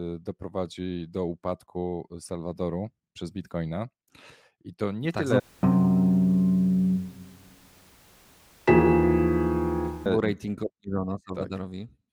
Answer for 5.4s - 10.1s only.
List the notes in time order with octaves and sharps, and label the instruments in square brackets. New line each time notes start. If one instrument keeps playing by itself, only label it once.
[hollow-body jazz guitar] F#2 C3
[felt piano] D#2 E3 F3 G#4 B6 E7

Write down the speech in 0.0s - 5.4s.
doprowadzi do upadku Salwadoru przez Bitcoina. I to nie Tak, tyle.